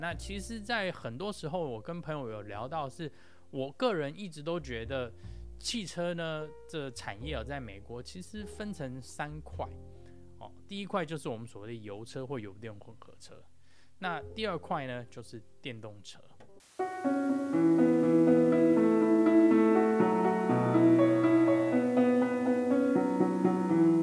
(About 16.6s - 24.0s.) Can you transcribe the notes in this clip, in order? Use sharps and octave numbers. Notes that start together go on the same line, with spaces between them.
F#4
C#4
C#4
E3
B3
E3
B3
E4
A3
E4
E4
A3
F#4
F#3
F#4
B2
E4
C#5
E4
C#5
B3
B3
B3
B3
C#4
F#3
F#3
F#3
E3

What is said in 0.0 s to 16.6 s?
那其实，在很多时候，我跟朋友有聊到，是我个人一直都觉得。汽车呢，这、产业啊，在美国其实分成三块，哦，第一块就是我们所谓的油车或油电混合车，那第二块呢就是电动车，